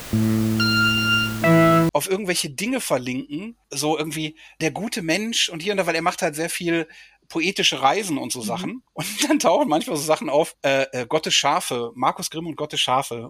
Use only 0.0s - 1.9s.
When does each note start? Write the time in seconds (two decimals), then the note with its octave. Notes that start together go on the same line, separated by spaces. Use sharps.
0.13 A2
0.60 F6
1.44 E3 E5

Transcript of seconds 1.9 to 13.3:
auf irgendwelche Dinge verlinken. So irgendwie der gute Mensch und hier und da, weil er macht halt sehr viel poetische Reisen und so Sachen. Und dann tauchen manchmal so Sachen auf, äh, äh, Gottes Schafe, Markus Grimm und Gottes Schafe.